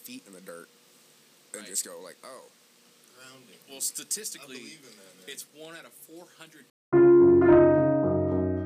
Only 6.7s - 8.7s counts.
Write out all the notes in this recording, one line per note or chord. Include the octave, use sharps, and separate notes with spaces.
C#3 F4
F#2
F4
C#3 D#4
C#3
F#2
F#2